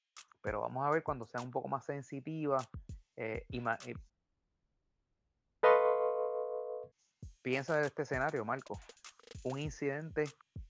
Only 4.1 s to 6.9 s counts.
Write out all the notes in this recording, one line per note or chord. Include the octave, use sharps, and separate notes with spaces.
A4 B4 D#5 F5 C6 C#6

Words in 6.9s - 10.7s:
piensa de este escenario, Marco. Un incidente